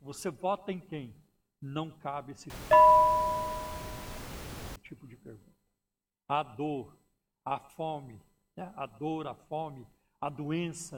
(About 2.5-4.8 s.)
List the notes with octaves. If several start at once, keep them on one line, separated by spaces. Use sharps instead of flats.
D#5 B5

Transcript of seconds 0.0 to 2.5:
Você vota em quem? não cabe esse